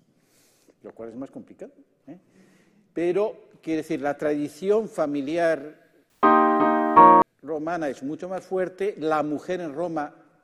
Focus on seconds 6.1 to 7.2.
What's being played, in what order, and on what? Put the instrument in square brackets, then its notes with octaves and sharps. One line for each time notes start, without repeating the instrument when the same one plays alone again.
[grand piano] A#3 D#4 G4 [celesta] C6 D#6
[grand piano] A#3 D#4 G4
[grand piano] F3 A#3 D#4 A#4 C#5 [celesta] A#5 C#6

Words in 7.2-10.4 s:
romana es mucho más fuerte, la mujer en Roma